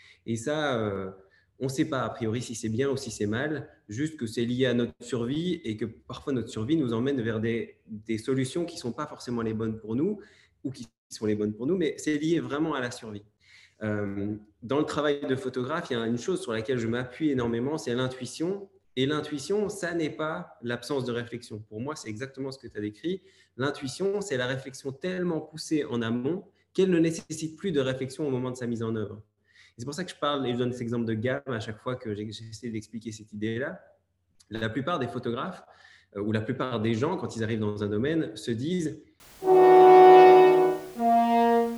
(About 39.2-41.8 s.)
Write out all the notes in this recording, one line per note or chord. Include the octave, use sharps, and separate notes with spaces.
D#3 E3 B3 D4 F#4
A#3